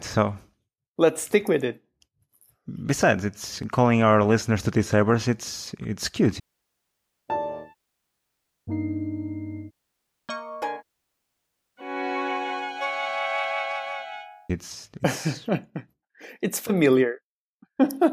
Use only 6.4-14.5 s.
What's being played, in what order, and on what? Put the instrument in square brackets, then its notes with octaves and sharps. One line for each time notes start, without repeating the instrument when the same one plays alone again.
[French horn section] D#2 A2 D5 [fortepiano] A5
[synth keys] G2 A#3 D4 D#4 C7
[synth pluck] A#3 D#5 C#6
[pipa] D3 A#4 G#5
[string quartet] C#4 F#4 B4 [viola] F#5 G#5
[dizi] C#5 [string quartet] E5 G5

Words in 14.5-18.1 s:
It's, it's It's familiar.